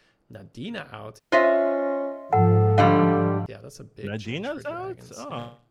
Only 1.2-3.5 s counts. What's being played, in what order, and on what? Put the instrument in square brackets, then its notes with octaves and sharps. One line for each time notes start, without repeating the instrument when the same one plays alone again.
[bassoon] C#4 [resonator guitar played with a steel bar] F4 D#5 E5 [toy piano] C5
[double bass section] G#2 F3 [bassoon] A4 [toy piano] F#5
[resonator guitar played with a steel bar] G2 D3 G3 [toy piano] D#5 F5